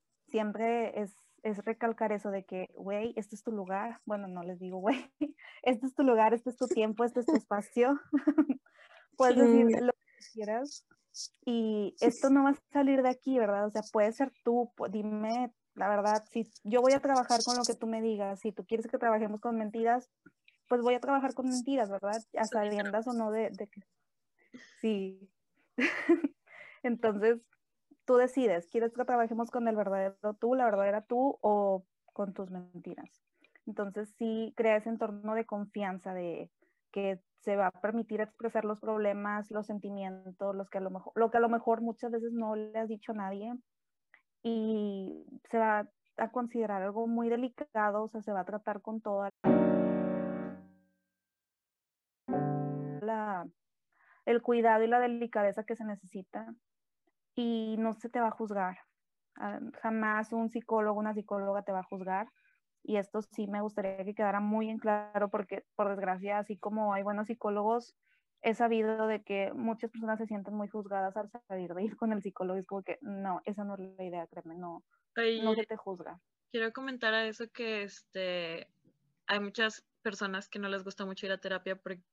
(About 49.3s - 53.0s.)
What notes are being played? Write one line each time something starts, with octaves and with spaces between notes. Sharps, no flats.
F#2 D#3 F#3 A#3 D4
D3 G3 C4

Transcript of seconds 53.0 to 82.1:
la el cuidado y la delicadeza que se necesita y no se te va a juzgar. Ah, jamás un psicólogo, una psicóloga te va a juzgar. Y esto sí me gustaría que quedara muy en claro porque, por desgracia, así como hay buenos psicólogos, he sabido de que muchas personas se sienten muy juzgadas al salir de ir con el psicólogo. Es como que, no, esa no es la idea, créeme, no, no se te juzga quiero comentar a eso que este, hay muchas personas que no les gusta mucho ir a terapia por,